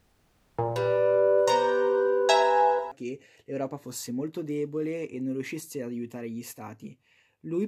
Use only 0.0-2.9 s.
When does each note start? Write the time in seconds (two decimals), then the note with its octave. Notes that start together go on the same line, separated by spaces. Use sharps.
0.58 A#2
0.76 G3 B4
1.47 B3 G4 C5 A#5
2.29 E5 G#5 A#5